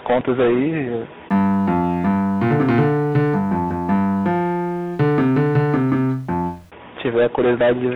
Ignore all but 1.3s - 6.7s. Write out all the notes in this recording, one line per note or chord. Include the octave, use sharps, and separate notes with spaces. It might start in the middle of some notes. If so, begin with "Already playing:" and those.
G2
F2
G2
A#2
D3
C3
A#2
D3
D3
G2
F2
F2
G2
F3
D3
C3
D3
D3
C3
C3
F2